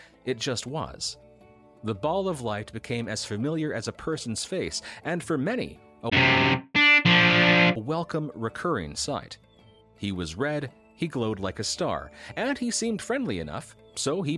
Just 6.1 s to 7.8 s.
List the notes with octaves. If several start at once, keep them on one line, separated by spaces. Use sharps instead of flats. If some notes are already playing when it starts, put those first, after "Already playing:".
F#2 C3
D4
F3 D4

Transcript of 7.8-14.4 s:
welcome recurring sight. He was red, he glowed like a star, and he seemed friendly enough, so he